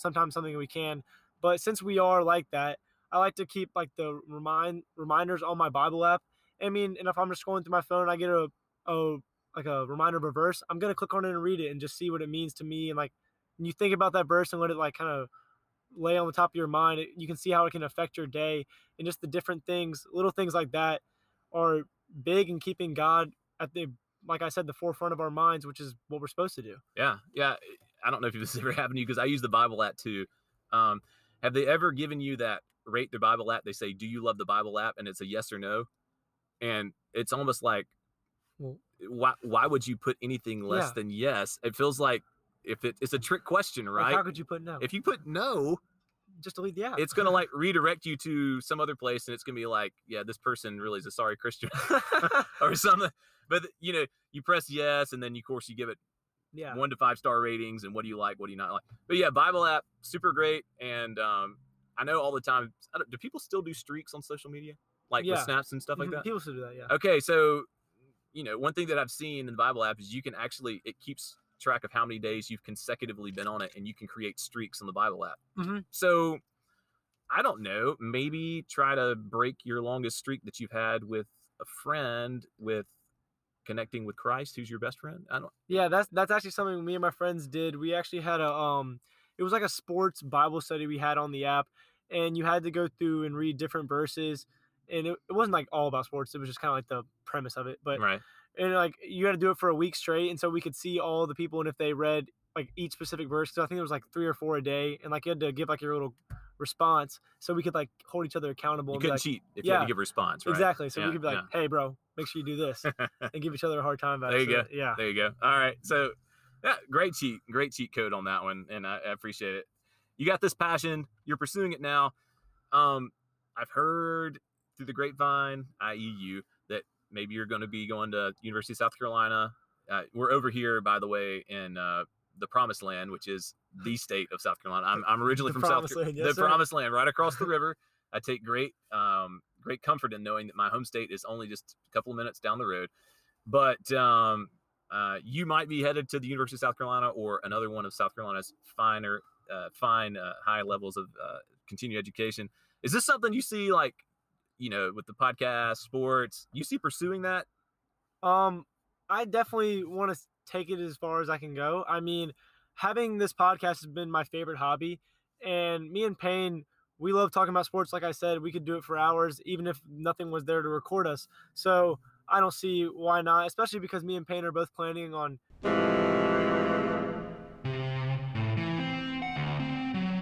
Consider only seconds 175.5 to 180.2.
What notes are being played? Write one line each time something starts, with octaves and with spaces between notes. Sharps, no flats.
A2 C3 E3 F3 G#3
C3
A2
E3
C4
F#5
D2
C4
F#3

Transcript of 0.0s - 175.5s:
sometimes something we can. But since we are like that i like to keep like the remind reminders on my bible app. I mean and if i'm just going through my phone i get a, a like a reminder of a verse i'm gonna click on it and read it and just see what it means to me and like you think about that verse and let it like kind of lay on the top of your mind it, you can see how it can affect your day and just the different things little things like that are big in keeping god at the like i said the forefront of our minds which is what we're supposed to do Yeah, yeah. I don't know if this has ever happened to you because I use the Bible app too. Um, have they ever given you that rate their Bible app? They say, "Do you love the Bible app?" and it's a yes or no, and it's almost like, Well- why why would you put anything less Yeah. than yes? It feels like if it, it's a trick question, Like, right? how could you put no if you put no, just delete the app it's gonna like redirect you to some other place, and it's gonna be like, yeah, this person really is a sorry Christian or something. But you know, you press yes, and then of course you give it yeah one to five star ratings and what do you like, what do you not like. But yeah, Bible app, super great. And um, I know all the time. Don't, people still do streaks on social media, like with snaps and stuff like Mhm. that? people still do that yeah Okay, so you know, one thing that I've seen in the Bible app is you can actually it keeps track of how many days you've consecutively been on it, and you can create streaks on the Bible app. Mhm. So I don't know, maybe try to break your longest streak that you've had with a friend with connecting with Christ, who's your best friend. I don't. Yeah, that's that's actually something me and my friends did. We actually had a um it was like a sports Bible study we had on the app and you had to go through and read different verses and it, it wasn't like all about sports, it was just kind of like the premise of it. But Right. and like you had to do it for a week straight and so we could see all the people and if they read like each specific verse. So I think there was like three or four a day, and like you had to give like your little response, so we could like hold each other accountable. You couldn't like, cheat if you had to give a response, right? Exactly. So Yeah, we could be like, "Hey, bro, make sure you do this," and give each other a hard time about There it. you So, go. Yeah. There you go. All right. So, yeah, great cheat, great cheat code on that one, and I, I appreciate it. You got this passion. You're pursuing it now. Um, I've heard through the grapevine, i.e., you, that maybe you're going to be going to University of South Carolina. Uh, we're over here, by the way, in uh, the Promised Land, which is the state of South Carolina. I'm, I'm originally The from South Carolina, yes, the sir. Promised Land, right across the river. I take great um, great comfort in knowing that my home state is only just a couple of minutes down the road. But um, uh, you might be headed to the University of South Carolina or another one of South Carolina's finer, uh, fine, uh, high levels of uh, continued education. Is this something you see, like, you know, with the podcast, sports? You see pursuing that? Um, I definitely want to take it as far as I can go. I mean, having this podcast has been my favorite hobby, and me and Payne, we love talking about sports. Like I said, we could do it for hours, even if nothing was there to record us. So I don't see why not, especially because me and Payne are both planning on